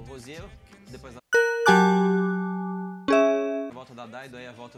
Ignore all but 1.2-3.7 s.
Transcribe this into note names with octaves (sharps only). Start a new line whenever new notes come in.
A#4 F#6
F#3 G4 G#5 A5 D6 F#6
C#4 G#4 E5